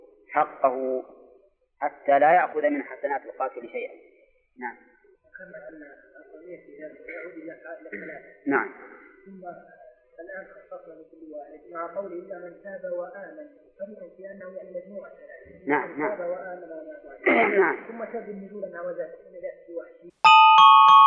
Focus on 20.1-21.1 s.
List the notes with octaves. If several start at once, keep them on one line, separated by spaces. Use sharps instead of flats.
A5 D#6 D#7 F#7
C#6
C#6